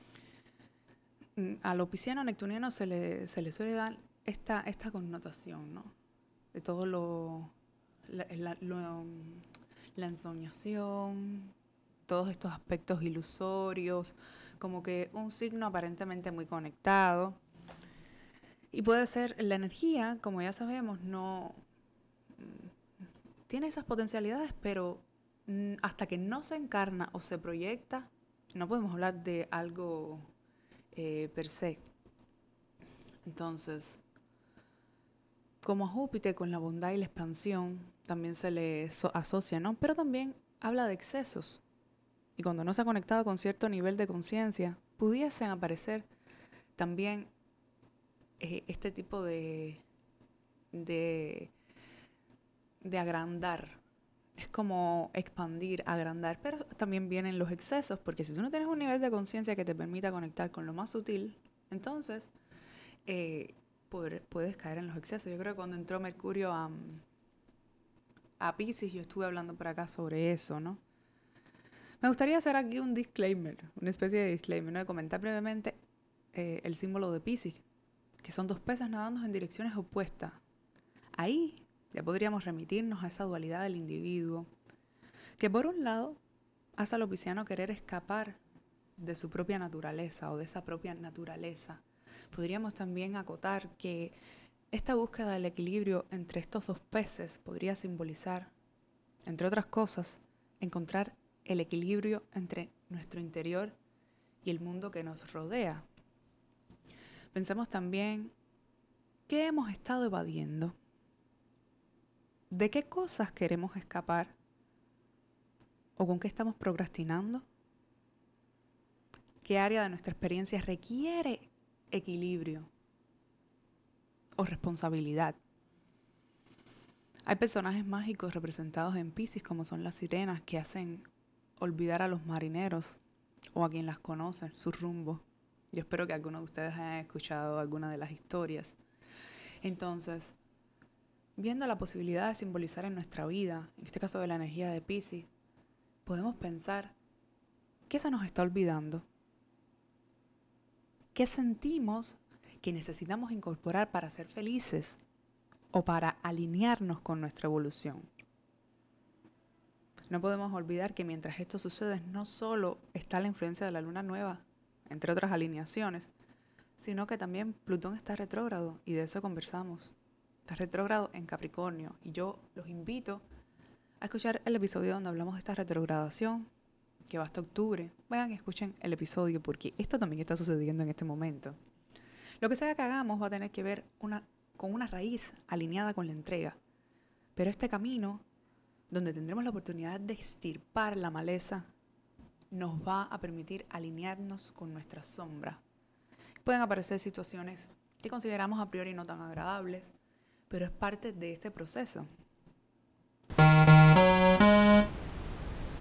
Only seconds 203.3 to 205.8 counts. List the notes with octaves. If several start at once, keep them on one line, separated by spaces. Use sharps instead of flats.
D#3
D#3
F#3
G#3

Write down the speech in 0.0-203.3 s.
Mm, a lo pisciano neptuniano se le, se le suele dar esta, esta connotación, ¿no? De todo lo, la, la ensoñación, todos estos aspectos ilusorios, como que un signo aparentemente muy conectado, y puede ser la energía, como ya sabemos, no tiene esas potencialidades, pero hasta que no se encarna o se proyecta, no podemos hablar de algo eh, per se. Entonces, como a Júpiter con la bondad y la expansión también se le asocia, ¿no? Pero también habla de excesos. Y cuando no se ha conectado con cierto nivel de conciencia, pudiesen aparecer también eh, este tipo de, de, de agrandar. Es como expandir, agrandar, pero también vienen los excesos, porque si tú no tienes un nivel de conciencia que te permita conectar con lo más sutil, entonces eh, puedes caer en los excesos. Yo creo que cuando entró Mercurio a, a Pisces, yo estuve hablando por acá sobre eso, ¿no? Me gustaría hacer aquí un disclaimer, una especie de disclaimer, ¿no? De comentar brevemente eh, el símbolo de Pisces, que son dos peces nadando en direcciones opuestas. Ahí ya podríamos remitirnos a esa dualidad del individuo, que por un lado hace al opiciano querer escapar de su propia naturaleza o de esa propia naturaleza. Podríamos también acotar que esta búsqueda del equilibrio entre estos dos peces podría simbolizar, entre otras cosas, encontrar el equilibrio entre nuestro interior y el mundo que nos rodea. Pensemos también qué hemos estado evadiendo, de qué cosas queremos escapar o con qué estamos procrastinando, qué área de nuestra experiencia requiere equilibrio o responsabilidad. Hay personajes mágicos representados en Pisces como son las sirenas que hacen olvidar a los marineros o a quien las conoce su rumbo. Yo espero que algunos de ustedes hayan escuchado alguna de las historias. Entonces, viendo la posibilidad de simbolizar en nuestra vida, en este caso de la energía de Pisces, podemos pensar, ¿qué se nos está olvidando? ¿Qué sentimos que necesitamos incorporar para ser felices o para alinearnos con nuestra evolución? No podemos olvidar que mientras esto sucede no solo está la influencia de la luna nueva, entre otras alineaciones, sino que también Plutón está retrógrado y de eso conversamos. Está retrógrado en Capricornio y yo los invito a escuchar el episodio donde hablamos de esta retrogradación que va hasta octubre. Vayan y escuchen el episodio porque esto también está sucediendo en este momento. Lo que sea que hagamos va a tener que ver una, con una raíz alineada con la entrega. Pero este camino donde tendremos la oportunidad de estirpar la maleza, nos va a permitir alinearnos con nuestra sombra. Pueden aparecer situaciones que consideramos a priori no tan agradables, pero es parte de este proceso.